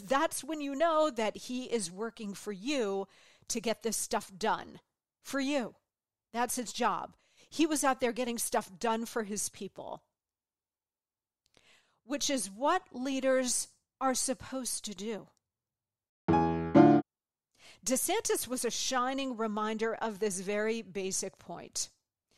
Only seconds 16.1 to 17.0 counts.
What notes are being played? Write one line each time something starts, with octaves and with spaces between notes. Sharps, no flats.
E2 G#5
A2 D3 D4 F4 F5